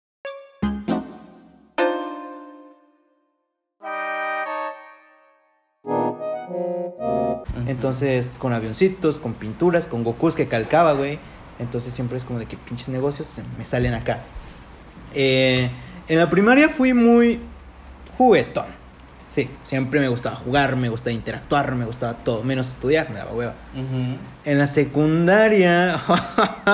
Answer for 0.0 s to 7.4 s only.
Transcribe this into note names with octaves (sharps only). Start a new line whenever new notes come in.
C#5 D6
C#2 G#3 G#4 G6
F3 A3 C4 D4 D#4 F#4
D4 D#4 F4 C5
G3 D#4 D#5 G5
D#4 C#5 D#5 A5
A#2 D#3 B3 D4 D#4 G#4
D#5
F#5
F3 F#3
D2 C3 A#3 D#5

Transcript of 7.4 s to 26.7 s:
Entonces, con avioncitos, con pinturas, con Gokus que calcaba, güey. Entonces siempre es como de que pinches negocios me salen acá. Eh, en la primaria fui muy juguetón. Sí, siempre me gustaba jugar, me gustaba interactuar, me gustaba todo, menos estudiar, me daba hueva. En la secundaria,